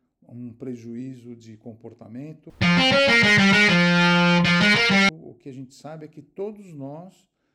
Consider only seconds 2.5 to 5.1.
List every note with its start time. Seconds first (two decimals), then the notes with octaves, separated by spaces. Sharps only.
2.62 F3
2.77 C4
2.92 C#4
3.08 A#3
3.23 G#3
3.38 G3
3.53 G#3
3.69 F3
4.45 F3
4.60 G#3
4.75 A#3
4.91 G3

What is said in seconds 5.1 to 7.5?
O que a gente sabe é que todos nós